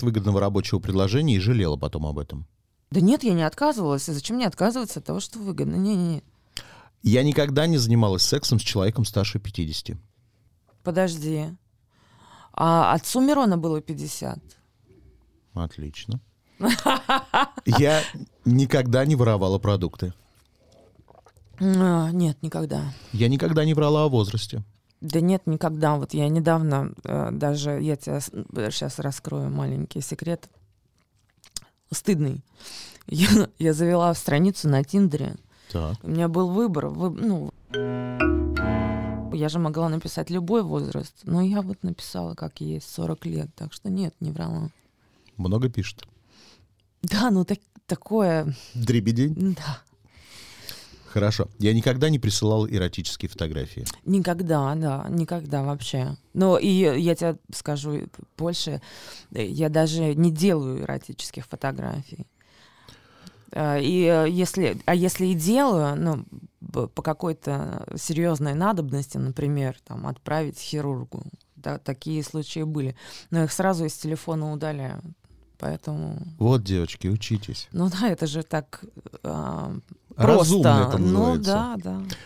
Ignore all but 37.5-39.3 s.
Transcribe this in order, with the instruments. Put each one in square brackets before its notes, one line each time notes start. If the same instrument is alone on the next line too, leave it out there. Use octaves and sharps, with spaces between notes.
[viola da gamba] B2 [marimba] G#4
[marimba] D2 D#4 F4
[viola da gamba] F#2 A2 [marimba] F6